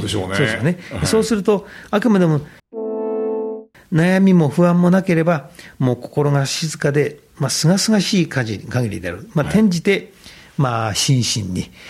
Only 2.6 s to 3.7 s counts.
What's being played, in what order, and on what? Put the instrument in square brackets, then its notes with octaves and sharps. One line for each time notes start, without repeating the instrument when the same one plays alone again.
[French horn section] A3 B3 C4 E4 A4